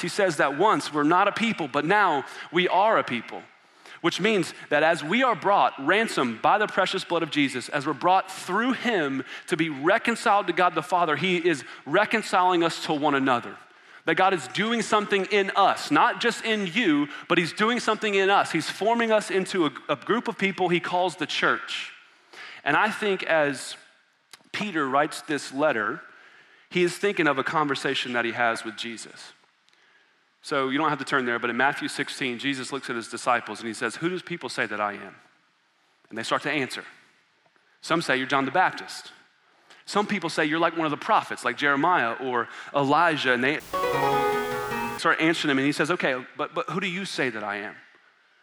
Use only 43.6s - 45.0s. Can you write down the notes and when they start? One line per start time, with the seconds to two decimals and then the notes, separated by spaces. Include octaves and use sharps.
43.73 F#3 C#5
43.83 B4
43.92 C#3 A#4
44.02 G#4
44.12 B3
44.32 B3
44.51 B2
44.71 A#3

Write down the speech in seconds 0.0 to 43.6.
He says that once we're not a people, but now we are a people which means that as we are brought ransomed by the precious blood of Jesus, as we're brought through him to be reconciled to God the Father, he is reconciling us to one another. That God is doing something in us, not just in you, but he's doing something in us. He's forming us into a, a group of people he calls the church. And I think as Peter writes this letter, he is thinking of a conversation that he has with Jesus. So you don't have to turn there, but in Matthew 16, Jesus looks at his disciples and he says, Who does people say that I am? And they start to answer. Some say you're John the Baptist. Some people say you're like one of the prophets, like Jeremiah or Elijah, and they